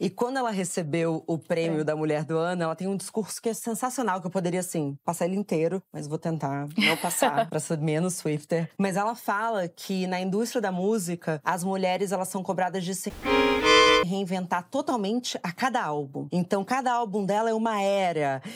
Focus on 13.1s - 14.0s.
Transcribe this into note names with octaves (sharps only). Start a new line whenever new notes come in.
C4 C#4 G#4 A#4
D#4 A4 B4 C6 D6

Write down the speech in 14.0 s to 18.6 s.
reinventar totalmente a cada álbum. Então, cada álbum dela é uma era.